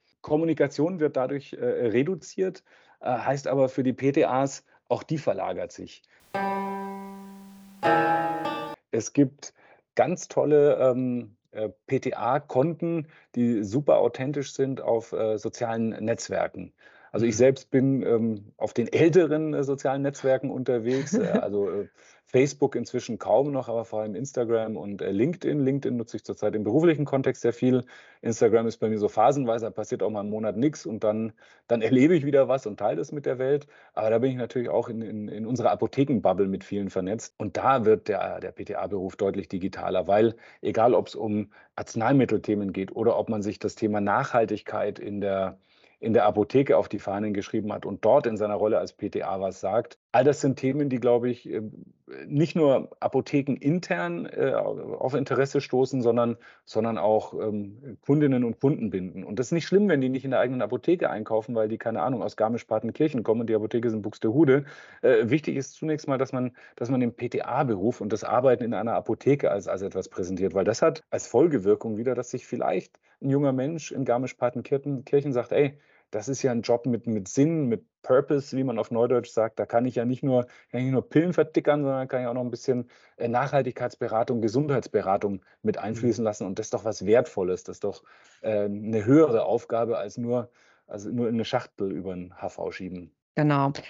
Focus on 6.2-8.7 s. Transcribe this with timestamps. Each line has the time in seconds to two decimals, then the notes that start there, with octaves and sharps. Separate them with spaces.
6.34 G3
7.83 D#3 E3 C#4
8.45 D4